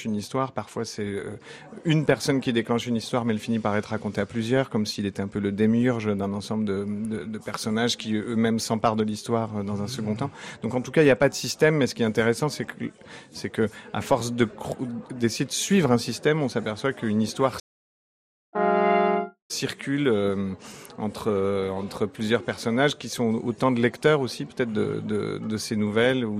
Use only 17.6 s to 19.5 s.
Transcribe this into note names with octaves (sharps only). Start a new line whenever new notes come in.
F#3 G#3 D#4 E5 F5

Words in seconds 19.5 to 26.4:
circule entre plusieurs personnages qui sont autant de lecteurs aussi peut-être de, ces nouvelles ou